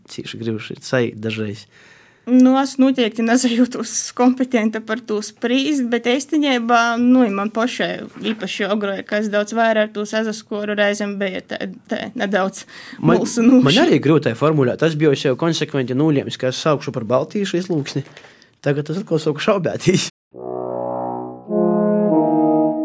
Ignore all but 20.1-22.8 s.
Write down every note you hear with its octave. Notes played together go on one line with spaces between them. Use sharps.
B1
F3 G#3
D#3 E3 A#3 D#4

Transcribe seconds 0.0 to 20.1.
cīši gribuši sajūt dažreiz. Nu, es noteikti nezajūtos kompetenta par to spriest, bet īstenībā nu, man pašai īpaši ogroja, ka es daudz vairāk to sazaskoru reizēm bija tā, tā nedaudz mulsu nūši. Man arī grūtai formulēt, tas bija jau konsekventi nuliems, ka es saukšu par Baltīšu izlūksni. Tagad tas atkal sāk šaubēties.